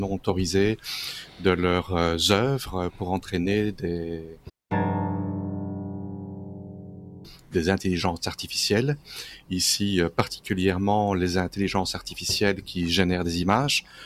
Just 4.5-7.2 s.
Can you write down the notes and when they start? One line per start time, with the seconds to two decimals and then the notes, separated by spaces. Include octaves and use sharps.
4.71 F1 G2 D4 A5 A#5 G#6